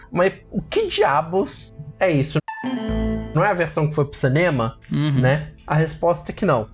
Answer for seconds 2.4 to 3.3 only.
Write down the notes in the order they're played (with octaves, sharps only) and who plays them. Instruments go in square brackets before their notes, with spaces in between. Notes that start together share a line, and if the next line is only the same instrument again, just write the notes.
[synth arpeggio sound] A5
[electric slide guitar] B2 C4
A3
[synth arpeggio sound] A1